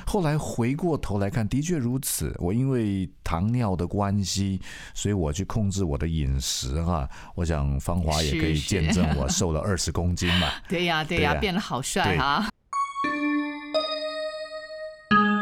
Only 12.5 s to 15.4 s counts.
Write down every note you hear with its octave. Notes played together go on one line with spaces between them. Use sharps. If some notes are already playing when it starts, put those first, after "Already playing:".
C#6
D4
D#5
G#3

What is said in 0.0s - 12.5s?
后来回过头来看，的确如此。我因为糖尿的关系，所以我去控制我的饮食哈。我想芳华也可以见证我瘦了二十公斤嘛。对呀，对呀，变得好帅哈。